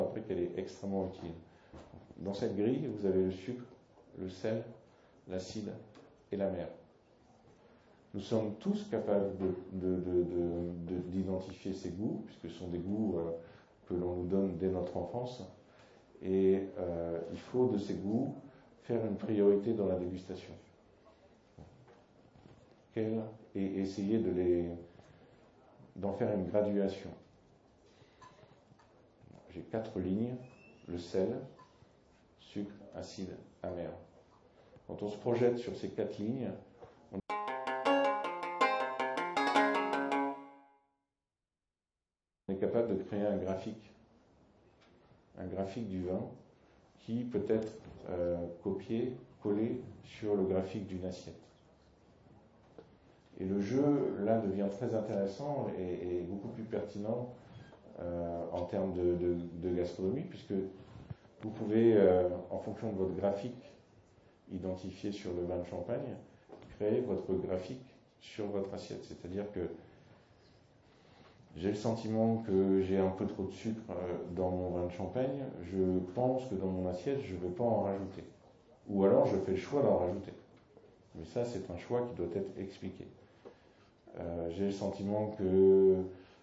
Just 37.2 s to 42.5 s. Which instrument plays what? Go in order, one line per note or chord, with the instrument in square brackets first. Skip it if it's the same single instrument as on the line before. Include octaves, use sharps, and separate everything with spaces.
[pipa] G#3
C3
C3
C3 C#4 C#5
G#3
F3
F3
G#3 C4 C5
C3
C3
F3
C#3 G#4
F#4
C#3 G#3 G#4
F#3
C#3
C#3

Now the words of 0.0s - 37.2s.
après qu'elle est extrêmement utile. Dans cette grille, vous avez le sucre, le sel, l'acide et la mer. Nous sommes tous capables d'identifier ces goûts, puisque ce sont des goûts euh, que l'on nous donne dès notre enfance. Et euh, il faut de ces goûts faire une priorité dans la dégustation. et essayer de les, d'en faire une graduation. J'ai quatre lignes, le sel, sucre, acide, amer. Quand on se projette sur ces quatre lignes, on